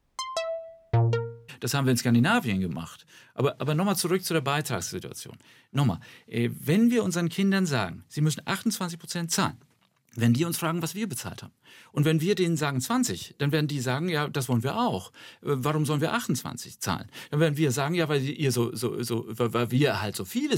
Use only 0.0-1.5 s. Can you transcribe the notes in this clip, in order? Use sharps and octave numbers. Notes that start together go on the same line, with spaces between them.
C6
E5
A#2
A#4